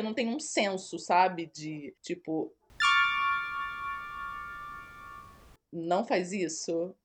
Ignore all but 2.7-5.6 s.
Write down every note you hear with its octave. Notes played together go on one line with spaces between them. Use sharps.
C#6 D6 F6 A6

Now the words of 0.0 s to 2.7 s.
não tem um senso, sabe? De tipo,